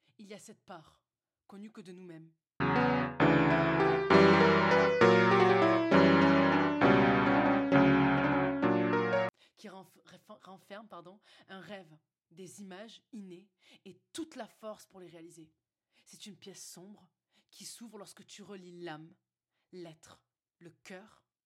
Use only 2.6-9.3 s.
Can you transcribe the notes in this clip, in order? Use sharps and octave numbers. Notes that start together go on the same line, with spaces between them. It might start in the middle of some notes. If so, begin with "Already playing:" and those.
Already playing: E2 C#3 F#3
B3
D2 C#3 E3 D4
E4
G4
F#2 E3 G3 G4
G4
A#4
B4
A#2 F#3 A#4
G4
F#4
G4
E4
F#2 E3 G3 C#4
C#4
D4
C#2 B2 G3 C#4
C#4
D4
C#4
D2 C#3 F#3 C#4
C#4
D4
C#4
A#2 F#3 D4
A#4
C#5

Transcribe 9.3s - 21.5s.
qui renferme pardon, un rêve, des images innées et toute la force pour les réaliser. C'est une pièce sombre qui s'ouvre lorsque tu relis l'âme, l'être, le cœur